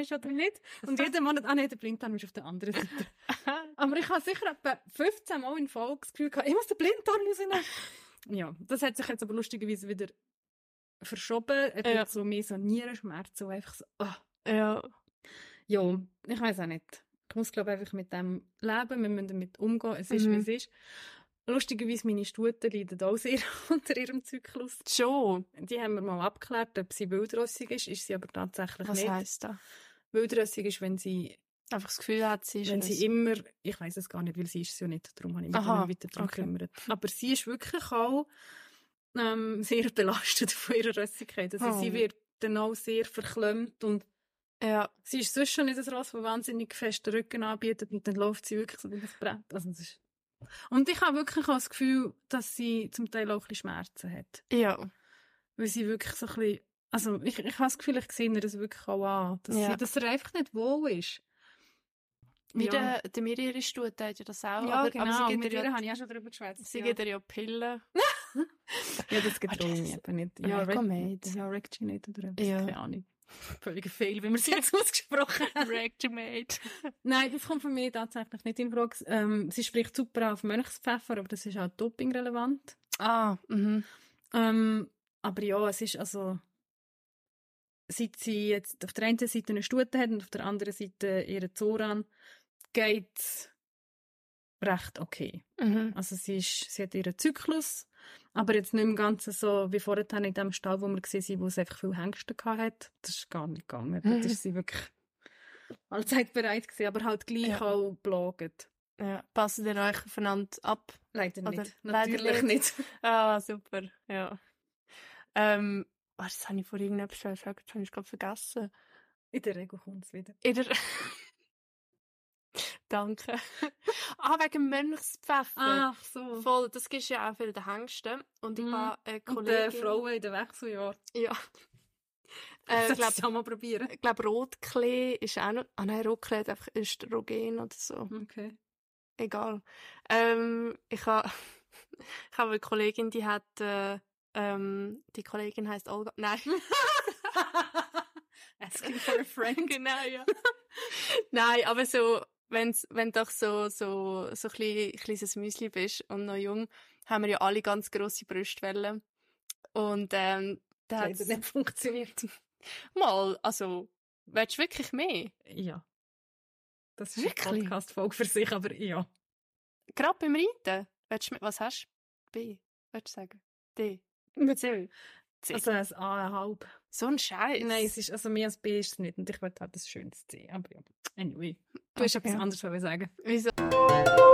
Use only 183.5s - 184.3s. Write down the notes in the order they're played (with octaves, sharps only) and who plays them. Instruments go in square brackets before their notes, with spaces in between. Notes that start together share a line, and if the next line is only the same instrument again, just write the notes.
[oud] E2
C4
D3
F5
C5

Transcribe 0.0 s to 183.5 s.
ist oder nicht. Und jeden Monat, ah nein, der Blinddarm ist auf der anderen Seite. Aber ich habe sicher etwa 15 Mal in Folge das Gefühl gehabt, ich muss den Blinddarm rausnehmen. Ja, das hat sich jetzt aber lustigerweise wieder verschoben. Es Ja. so mehr so Nierenschmerzen, so einfach so, ah. Ja. Ja, ich weiß auch nicht. Ich muss, glaube einfach mit dem leben, wir müssen damit umgehen, es ist, Mhm. wie es ist. Lustigerweise, meine Stuten leiden auch sehr unter ihrem Zyklus. Schon. Die haben wir mal abgeklärt, ob sie wildrössig ist, ist sie aber tatsächlich Was nicht. heisst das? Wildrössig ist, wenn sie, Einfach das Gefühl hat, sie ist wenn sie immer, ich weiß es gar nicht, weil sie ist es ja nicht, darum habe ich mich Aha, immer weiter darum okay. gekümmert. Aber sie ist wirklich auch ähm, sehr belastet von ihrer Rössigkeit. Also Oh. sie wird dann auch sehr verklemmt und Ja. Sie ist sonst schon nicht ein Ross, das wahnsinnig festen Rücken anbietet und dann läuft sie wirklich so wie ein Brett. Also das ist und ich habe wirklich auch das Gefühl, dass sie zum Teil auch ein bisschen Schmerzen hat. Ja. Weil sie wirklich so ein bisschen, also ich, ich habe das Gefühl, ich sehe ihr das wirklich auch an, dass, Ja. sie, dass er einfach nicht wohl ist. Wie ja. der, der mir ihre Stute hat ja das auch. ja, aber, genau. aber sie mit ihr ja, habe ich auch schon darüber geschwätzt. sie ja. gibt ihr ja Pillen. ja, das getraue ich Ah, eben nicht. Ja, Ja, Reg- ja Rectinate oder etwas, Ja. keine Ahnung. Völliger Fail, wie wir es jetzt ausgesprochen haben. Rectimate. Nein, das kommt für mich tatsächlich nicht in Frage. Ähm, sie spricht super auf Mönchspfeffer, aber das ist auch dopingrelevant. Ah, mhm. Ähm, aber ja, es ist also, seit sie jetzt auf der einen Seite eine Stute hat und auf der anderen Seite ihren Zoran, geht recht okay. Mhm. Also sie, ist, sie hat ihren Zyklus, aber jetzt nicht im Ganzen so wie vorher in dem Stall, wo wir haben, wo es einfach viel Hengste gehabt hat. Das ist gar nicht gegangen. Mhm. Dort ist sie wirklich allzeit bereit gewesen, aber halt gleich Ja. auch blogget. Ja. Passen ihr euch aufeinander ab? Leider Oder nicht. leider Natürlich nicht. Ah, super. Ja. Ähm, oh, das habe ich vor irgendetwas gesagt, das habe ich gerade vergessen. In der Regel kommt es wieder. In der Danke. Ah, wegen Mönchspfeffer. so. Voll, das gibst ja auch für den Hengsten. Und ich Mhm. habe eine Und Kollegin... die Frauen in den Wechseljahren. Ja. Äh, das glaub, glaub, mal probieren. ich glaube, Rotklee ist auch noch... Ah nein, Rotklee hat einfach Östrogen oder so. Okay. Egal. Ähm, ich habe ich habe eine Kollegin, die hat... Äh, ähm, die Kollegin heißt Olga... Nein. Asking for a friend. genau, ja. Nein, aber so, wenn's, wenn du doch so, so, so klein, kleines Müsli bist und noch jung, haben wir ja alle ganz grosse Brustwellen. Und, ähm, da hat nicht funktioniert. mal, also, willst du wirklich mehr? Ja. Das ist Wirklich? eine Podcast-Folge für sich, aber ja. Gerade beim Reiten? Willst du was hast du? B? Willst du sagen? D? C? Also ein A, ein halb. so ein Scheiß. Nein, es ist, also mehr als B ist es nicht. Und ich wollte halt das schönste C. Aber ja. Anyway. Du hast Okay. etwas anderes wollen sagen. Wieso